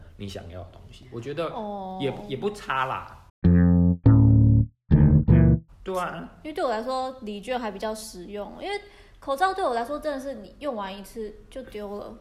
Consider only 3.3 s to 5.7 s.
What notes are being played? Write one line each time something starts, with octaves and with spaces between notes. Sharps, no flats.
F2
D1 A2 C#4
E1 D2 D#3
C#2 A#2 E3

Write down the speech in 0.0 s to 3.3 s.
你想要的东西，我觉得哦，也、也不差啦。